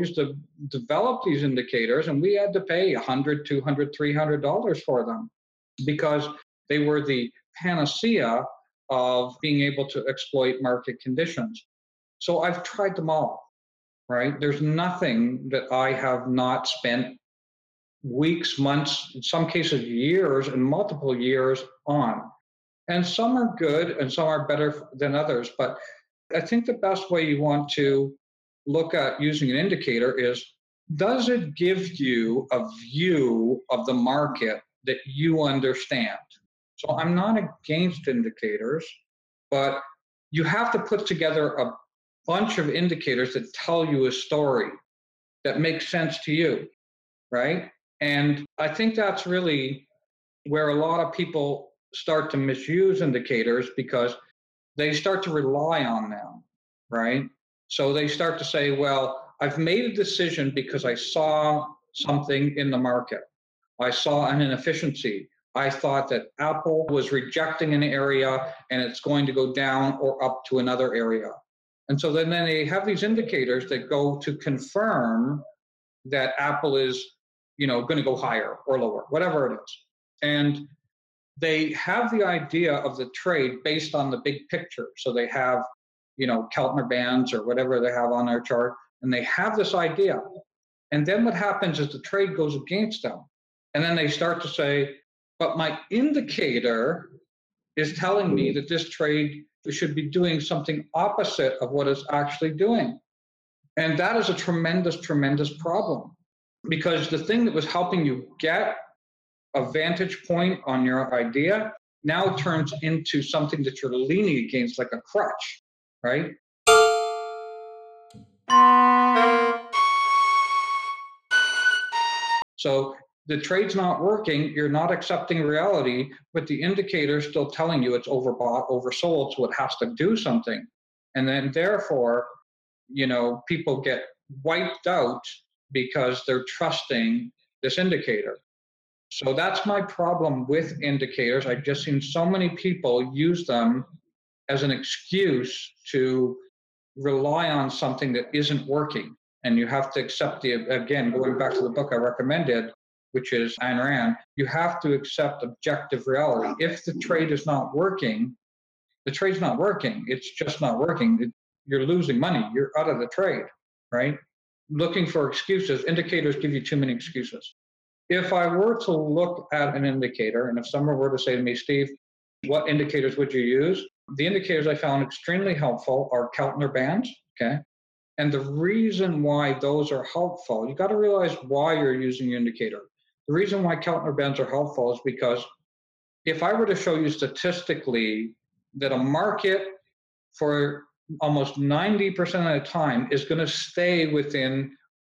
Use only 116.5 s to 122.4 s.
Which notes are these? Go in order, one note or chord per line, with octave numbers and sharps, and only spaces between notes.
A4 F5 D6 D#6
B3 C6 A6
A#3
C#6
F#6
A#5